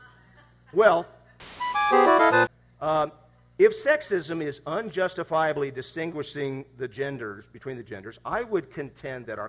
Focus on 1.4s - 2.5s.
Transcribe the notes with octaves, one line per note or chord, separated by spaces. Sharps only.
B5
G#5 D6
B3 G4 G#4 C5
E4 F#4 D5
E4 A4 D#5 F5
A#2 B4 C5 A5 D#6